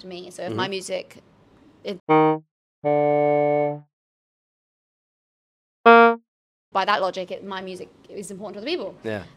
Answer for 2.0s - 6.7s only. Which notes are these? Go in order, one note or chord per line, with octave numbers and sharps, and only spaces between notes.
D#3
D3
A#3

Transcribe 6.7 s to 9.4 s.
by that logic, it, my music is important to other people Yeah.